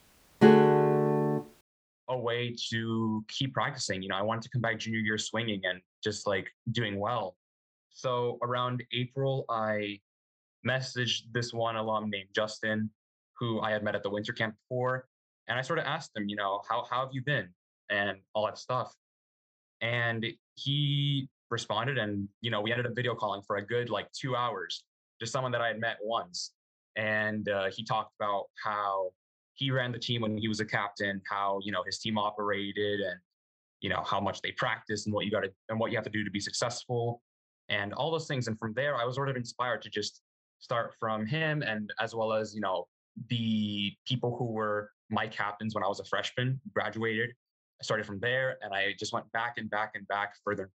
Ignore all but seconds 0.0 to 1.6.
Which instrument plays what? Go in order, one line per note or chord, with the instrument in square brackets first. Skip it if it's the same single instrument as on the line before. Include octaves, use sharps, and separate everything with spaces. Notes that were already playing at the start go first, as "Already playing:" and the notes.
[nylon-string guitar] D3 A3 F#4 G#4